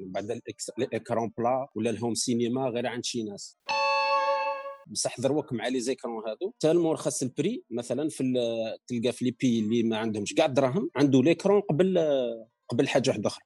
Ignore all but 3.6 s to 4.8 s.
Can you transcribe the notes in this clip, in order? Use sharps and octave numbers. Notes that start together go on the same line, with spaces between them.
C#5 A5